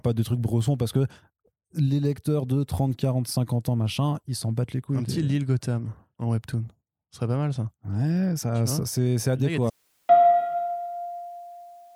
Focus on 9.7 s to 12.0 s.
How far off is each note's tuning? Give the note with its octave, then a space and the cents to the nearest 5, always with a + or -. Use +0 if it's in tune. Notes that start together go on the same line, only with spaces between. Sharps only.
F5 +0